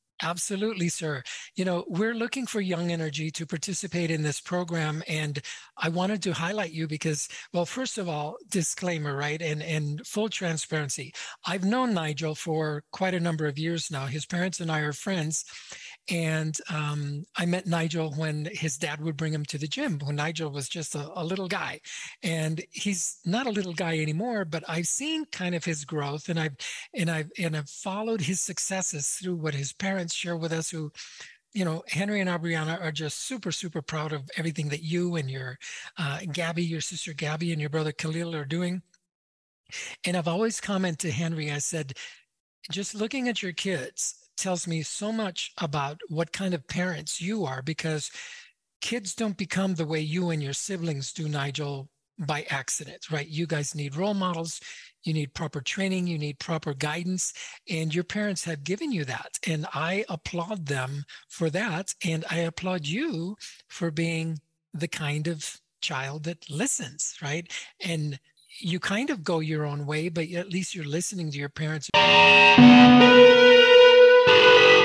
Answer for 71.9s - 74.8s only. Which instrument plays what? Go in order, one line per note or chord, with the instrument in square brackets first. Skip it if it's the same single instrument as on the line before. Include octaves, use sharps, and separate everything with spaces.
[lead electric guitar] G#4 D5 [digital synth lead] A#5
[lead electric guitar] D2 F#5 [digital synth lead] B3
[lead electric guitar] A#4 [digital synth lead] B4
[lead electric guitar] G4 A4
[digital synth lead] B6